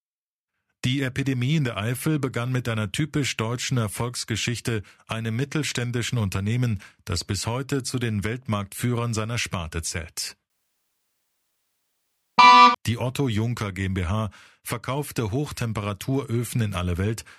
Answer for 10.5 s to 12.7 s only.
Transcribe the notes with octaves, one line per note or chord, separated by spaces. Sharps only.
B3 D6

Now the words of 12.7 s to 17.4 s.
Die Otto Juncker GmbH verkaufte Hochtemperaturöfen in alle Welt